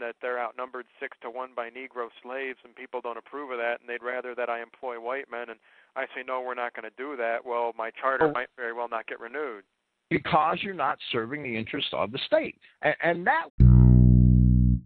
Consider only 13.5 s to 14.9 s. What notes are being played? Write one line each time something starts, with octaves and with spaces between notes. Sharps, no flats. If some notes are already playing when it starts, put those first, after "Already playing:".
B1